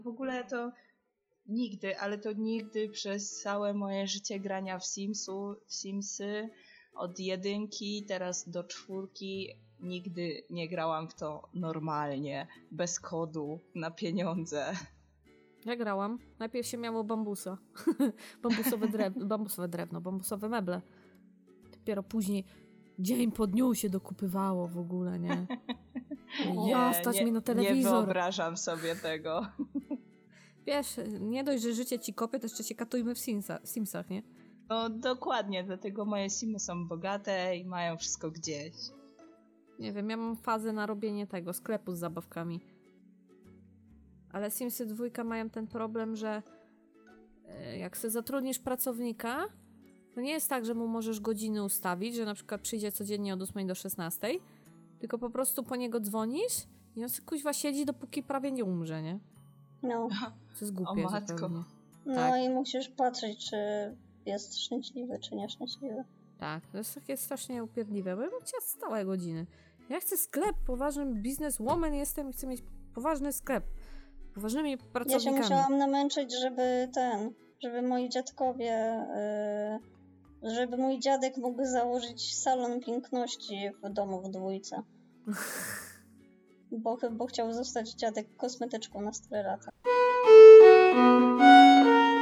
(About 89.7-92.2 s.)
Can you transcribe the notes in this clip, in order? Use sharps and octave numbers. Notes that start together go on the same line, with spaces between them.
B4
A4
F#4
B3
C#4 F#5
A#4